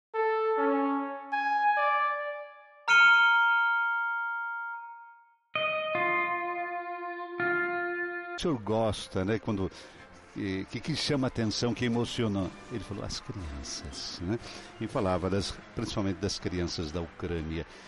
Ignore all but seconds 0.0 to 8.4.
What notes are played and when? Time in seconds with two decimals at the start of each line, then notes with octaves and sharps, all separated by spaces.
0.15 A4
0.58 C#4
1.32 G#5
1.77 D5
2.88 A#5 F6 C#7 D#7 G7
5.55 D#5
5.95 F4
7.40 F4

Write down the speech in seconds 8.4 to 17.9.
senhor gosta, né, quando o que, que chama atenção, que emociona? Ele falou as crianças, né? E falava das, principalmente das crianças da Ucrânia,